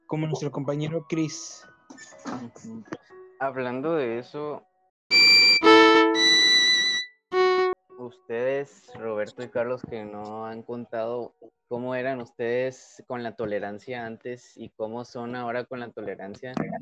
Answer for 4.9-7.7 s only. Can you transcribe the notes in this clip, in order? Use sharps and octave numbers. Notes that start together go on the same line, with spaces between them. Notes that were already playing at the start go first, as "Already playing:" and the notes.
D7
E4 A4
B6
F#4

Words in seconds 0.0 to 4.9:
Como nuestro compañero Chris. Hablando de eso,